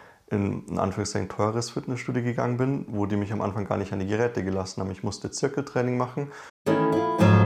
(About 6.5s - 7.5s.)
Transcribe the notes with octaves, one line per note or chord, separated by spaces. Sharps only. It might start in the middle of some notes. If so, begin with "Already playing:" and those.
D#3 E3 A3 C#4 E4 A#4
E4 F4
F2 G#2 C#3 F3 F#3